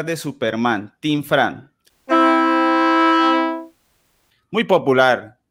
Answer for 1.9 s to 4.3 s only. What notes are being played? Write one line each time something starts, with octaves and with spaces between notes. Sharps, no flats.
C4 E4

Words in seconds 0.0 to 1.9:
de Superman, Team Fran.